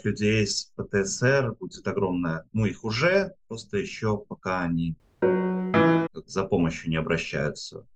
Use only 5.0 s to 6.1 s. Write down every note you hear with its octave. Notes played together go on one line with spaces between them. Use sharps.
F#3
E3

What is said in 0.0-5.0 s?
людей с ПТСР будет огромное. Ну, их уже, просто еще пока они